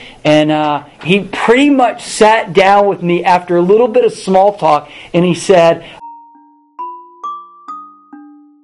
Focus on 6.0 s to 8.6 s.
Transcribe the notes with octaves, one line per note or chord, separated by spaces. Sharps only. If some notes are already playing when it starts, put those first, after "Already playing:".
Already playing: D4 A#5
D4
F4 B5
A#4 D6
D4 D#6
D4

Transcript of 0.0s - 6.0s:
and uh, he pretty much sat down with me after a little bit of small talk, and he said,